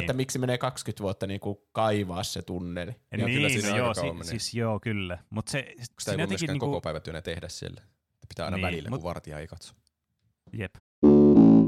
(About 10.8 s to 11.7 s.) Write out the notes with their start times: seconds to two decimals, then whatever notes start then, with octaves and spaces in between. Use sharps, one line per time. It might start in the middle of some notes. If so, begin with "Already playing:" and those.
11.03 D2
11.35 A1